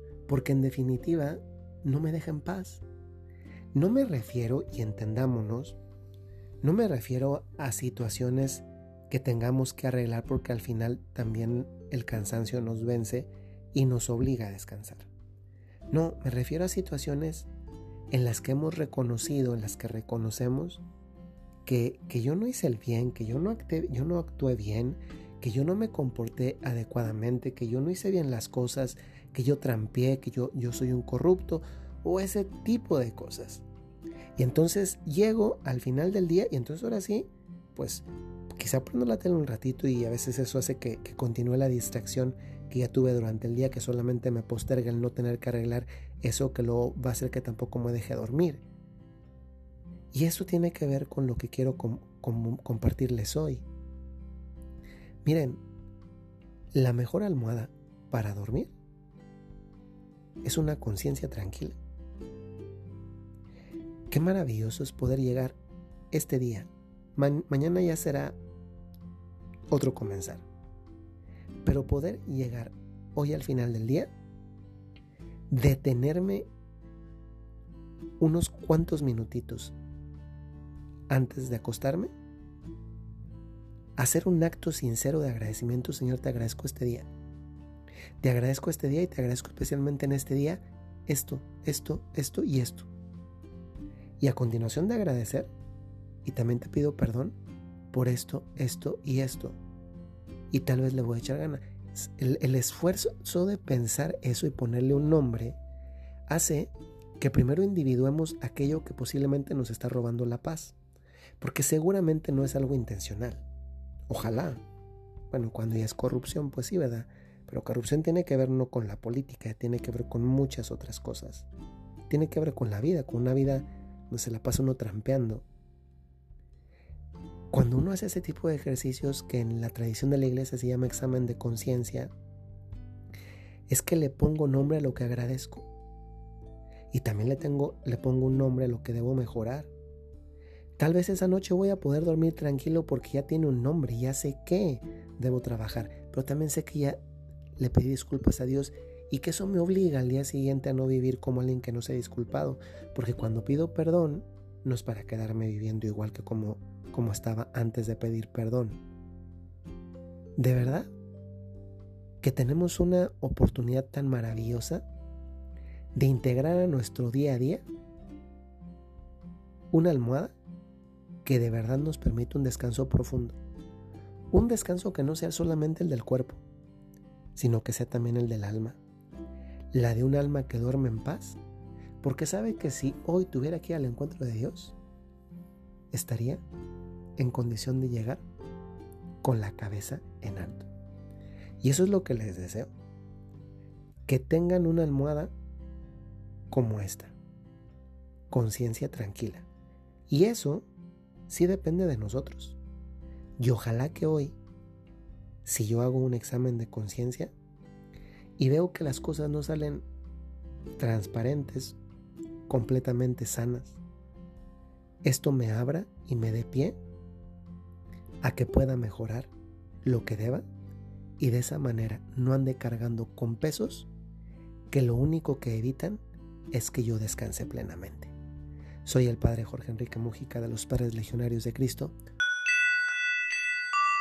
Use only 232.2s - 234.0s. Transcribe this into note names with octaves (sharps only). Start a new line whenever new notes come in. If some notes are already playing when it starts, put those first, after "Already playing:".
Already playing: F#6
B6 E7
F#6
B6 E7
D6